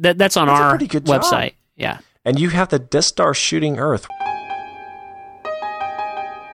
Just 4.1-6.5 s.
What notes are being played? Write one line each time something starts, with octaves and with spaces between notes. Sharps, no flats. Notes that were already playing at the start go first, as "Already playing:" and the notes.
Already playing: G5
G5
G#5
G5
D#5
G#5
G5
G#5
G5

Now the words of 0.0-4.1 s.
That that's on That's our pretty good job. website. Yeah. and you have the Death Star shooting Earth.